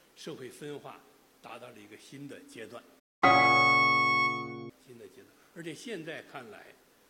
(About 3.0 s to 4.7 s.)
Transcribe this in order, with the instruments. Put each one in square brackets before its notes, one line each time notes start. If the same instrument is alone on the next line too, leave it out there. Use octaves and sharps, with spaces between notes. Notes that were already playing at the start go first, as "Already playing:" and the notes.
[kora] A#2 C#3 [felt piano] F#5 D#6 B6 [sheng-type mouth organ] C#6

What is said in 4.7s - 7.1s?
新的阶段。而且现在看来，